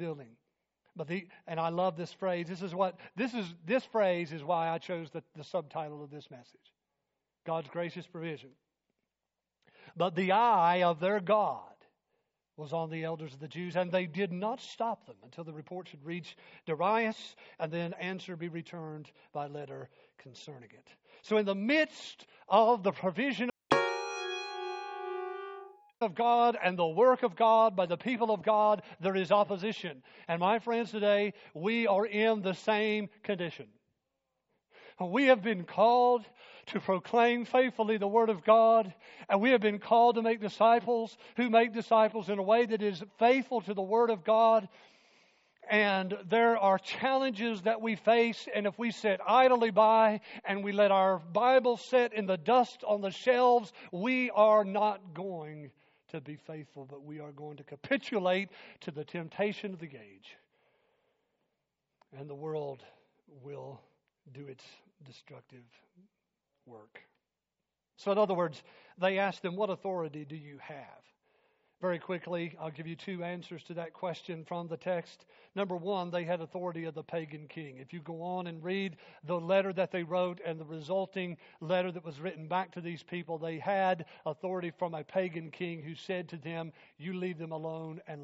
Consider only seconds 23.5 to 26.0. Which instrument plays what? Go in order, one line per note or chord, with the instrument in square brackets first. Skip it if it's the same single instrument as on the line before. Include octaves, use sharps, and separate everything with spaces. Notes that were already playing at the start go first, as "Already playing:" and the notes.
[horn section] F#4 G4 [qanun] A#4 [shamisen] C#5 [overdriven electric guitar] G#5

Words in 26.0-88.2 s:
of God and the work of God by the people of God, there is opposition. And my friends, today, we are in the same condition. We have been called to proclaim faithfully the Word of God, and we have been called to make disciples who make disciples in a way that is faithful to the Word of God and there are challenges that we face, and if we sit idly by and we let our Bible sit in the dust on the shelves, we are not going to be faithful, but we are going to capitulate to the temptation of the age. And the world will do its destructive work. So, in other words, they asked them, What authority do you have? Very quickly, I'll give you two answers to that question from the text. Number one, they had authority of the pagan king. If you go on and read the letter that they wrote and the resulting letter that was written back to these people, they had authority from a pagan king who said to them, You leave them alone and